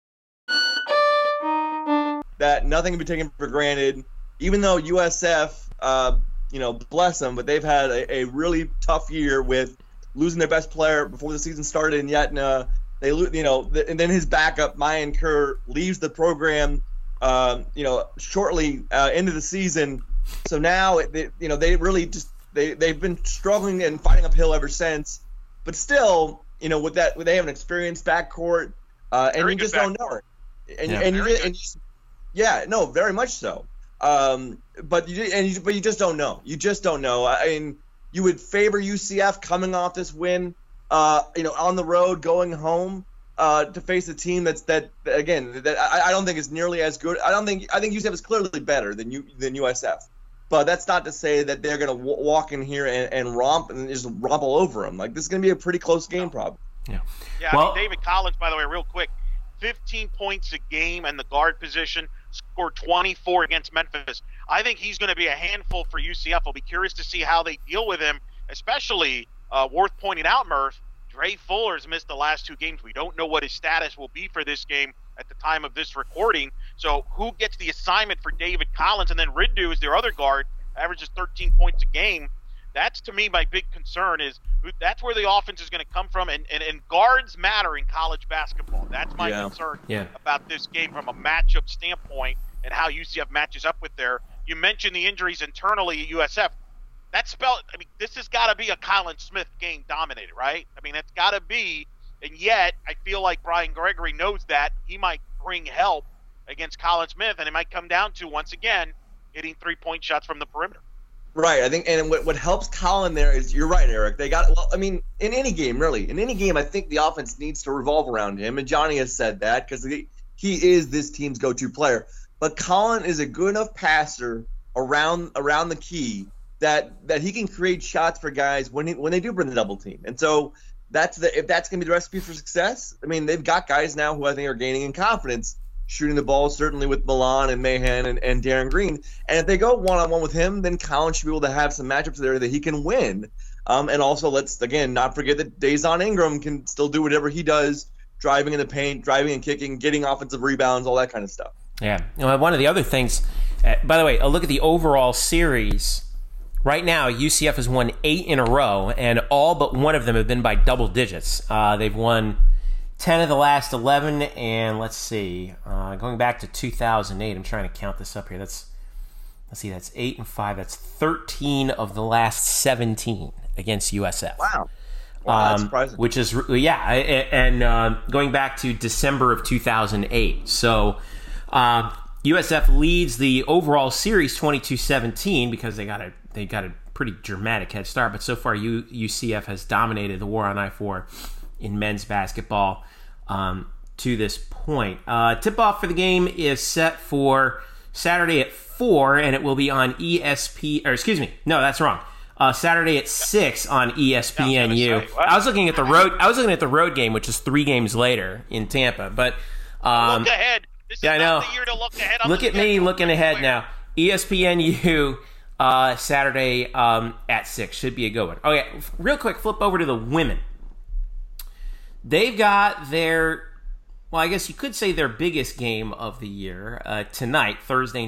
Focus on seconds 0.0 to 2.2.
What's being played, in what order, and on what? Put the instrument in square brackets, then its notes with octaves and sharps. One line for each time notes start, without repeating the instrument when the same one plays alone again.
[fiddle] F#6
D5
D#4
D4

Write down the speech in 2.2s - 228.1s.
that nothing can be taken for granted. Even though USF, uh, you know, bless them, but they've had a, a, really tough year with losing their best player before the season started, and yet uh, they you know, and then his backup Mayan Kiir leaves the program, um, you know, shortly uh, into the season so now, it, you know, they really just they they've been struggling and fighting uphill ever since. But still, you know, with that, they have an experienced backcourt, uh, and you just don't know it. And, yeah, and, you, and you, yeah, no, very much so. Um, but you and you, but you just don't know. You just don't know. I mean, you would favor UCF coming off this win, uh, you know, on the road, going home. Uh, to face a team that's that again that I, I, don't think is nearly as good. I don't think I think UCF is clearly better than you than USF. But that's not to say that they're going to w- walk in here and, and, romp and just romp all over them. Like this is going to be a pretty close game, probably. Yeah. Yeah. Well, I mean, David Collins, by the way, real quick, 15 points a game and the guard position, scored 24 against Memphis. I think he's going to be a handful for UCF. I'll be curious to see how they deal with him, especially uh, worth pointing out, Murph. Dre Fuller's missed the last two games. We don't know what his status will be for this game at the time of this recording. So who gets the assignment for David Collins? And then Rindu is their other guard, averages 13 points a game. That's to me my big concern is that's where the offense is going to come from, and, and, and guards matter in college basketball. That's my yeah. concern yeah. about this game from a matchup standpoint and how UCF matches up with their. You mentioned the injuries internally at USF. That spell. I mean, this has got to be a Collin Smith game dominated, right? I mean, that's got to be. And yet, I feel like Brian Gregory knows that he might bring help against Collin Smith, and it might come down to once again hitting three point shots from the perimeter. Right. I think, and what, what helps Collin there is you're right, Eric. They got well. I mean, in any game, really, in any game, I think the offense needs to revolve around him, and Johnny has said that because he, he is this team's go-to player. But Collin is a good enough passer around around the key that that he can create shots for guys when he, when they do bring the double team. And so that's the if that's going to be the recipe for success. I mean, they've got guys now who I think are gaining in confidence shooting the ball, certainly with Milon and Mahan and, and Darin Green. And if they go one on one with him, then Collin should be able to have some matchups there that he can win. Um, and also, let's again not forget that Dazon Ingram can still do whatever he does, driving in the paint, driving and kicking, getting offensive rebounds, all that kind of stuff. Yeah. Know, one of the other things, uh, by the way, a look at the overall series. Right now, UCF has won eight in a row, and all but one of them have been by double digits. Uh, they've won 10 of the last 11 and let's see uh, going back to 2008 i'm trying to count this up here that's let's see that's 8 and 5 that's 13 of the last 17 against usf wow Wow, um, which is yeah, and uh, going back to December of 2008. So, uh, USF leads the overall series 22-17 because they got a they got a pretty dramatic head start. But so far, U, UCF has dominated the war on I four in men's basketball um, to this point. Uh, tip off for the game is set for Saturday at four, and it will be on ESP. Or excuse me, no, that's wrong. Uh, Saturday at six on ESPNU. I, I was looking at the road. I was looking at the road game, which is three games later in Tampa. But um, look ahead. This yeah, I know. look ahead. look at me looking ahead now. ESPNU uh, Saturday um, at six should be a good one. Okay, real quick, flip over to the women. They've got their well, I guess you could say their biggest game of the year uh, tonight, Thursday